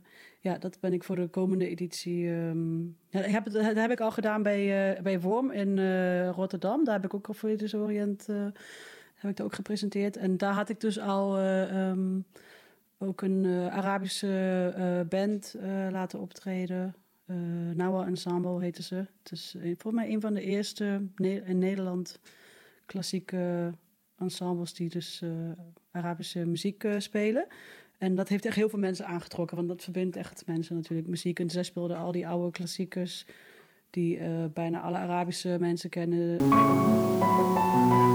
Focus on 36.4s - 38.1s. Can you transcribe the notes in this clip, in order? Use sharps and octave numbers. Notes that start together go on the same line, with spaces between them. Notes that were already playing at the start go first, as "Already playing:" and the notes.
Already playing: C#3
A2 C#6
F#3
A2
F#3
F#3 B5
F#3
F#3 A5
B2
F#3 B5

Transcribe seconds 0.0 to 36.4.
ja, dat ben ik voor de komende editie. Um, ja, heb, dat heb ik al gedaan bij, bij Worm in Rotterdam. Daar heb ik ook Alphabetisch Orient heb ik daar ook gepresenteerd. En daar had ik dus al um, ook een Arabische band laten optreden. Nawa Ensemble heette ze. Het is volgens mij een van de eerste in Nederland klassieke ensembles die dus Arabische muziek spelen. En dat heeft echt heel veel mensen aangetrokken, want dat verbindt echt mensen natuurlijk. Muziek en zij speelden al die oude klassiekers die uh, bijna alle Arabische mensen kennen.